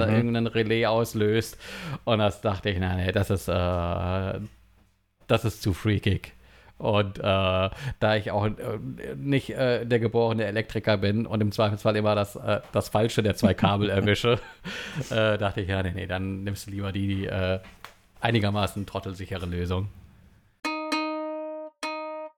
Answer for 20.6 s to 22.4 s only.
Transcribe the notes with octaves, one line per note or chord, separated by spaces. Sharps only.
D#4
D#4
D#4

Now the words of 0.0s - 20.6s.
irgendein Relais auslöst. Und das dachte ich, nein, nee, das ist, äh, das ist zu freakig. Und äh, da ich auch äh, nicht äh, der geborene Elektriker bin und im Zweifelsfall immer das, äh, das Falsche der zwei Kabel erwische, äh, dachte ich, ja, nee, nee, dann nimmst du lieber die äh, einigermaßen trottelsichere Lösung.